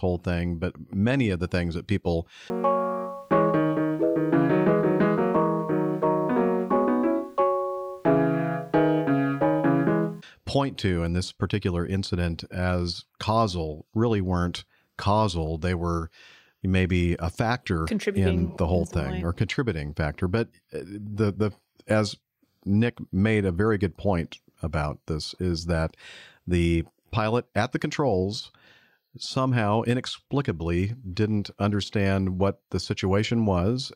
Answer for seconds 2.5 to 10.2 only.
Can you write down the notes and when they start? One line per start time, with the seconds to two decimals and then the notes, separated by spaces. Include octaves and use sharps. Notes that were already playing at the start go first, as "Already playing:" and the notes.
Already playing: F#3 A#3
2.64 C#5 G#5 C#6
3.31 E3 G#3 C#5 G#5 C#6
3.54 D#3
3.77 D#3
3.99 E4 G#4 B4 D#5
4.16 D#3
4.32 C#3 E3
4.49 D#3 F#3
4.66 E3 G#3 E4 G#4 B4 D#5
4.83 D#3 F#3
5.00 E3 G#3
5.18 F#3 A#3
5.34 E3 G#3 A#4 D#5 A#5 C#6
5.69 D#3 F#3
6.02 D#3 F#3 A#4 D#5 A#5 C#6
6.29 B3
6.36 F#3 A#3
6.70 G#3 B3 F#4 C#5 G#5 C#6
6.87 B3 D#4
7.03 C#4 E4
7.38 F#4 C#5 G#5 C#6
8.05 C#3 E3 G#4 B4 E5 G#5
8.74 D#3 G#4 B4 E5 G#5
9.07 C#3
9.41 D#3 C#5 G#5 B5
9.64 C#3 E3
9.87 E3 G#3